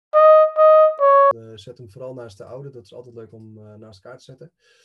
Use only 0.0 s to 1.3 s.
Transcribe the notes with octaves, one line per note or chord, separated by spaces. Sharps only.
D#5
D#5
C#5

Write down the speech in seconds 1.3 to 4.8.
eh, zet hem vooral naast de oude. Dat is altijd leuk om eh, naast elkaar te zetten.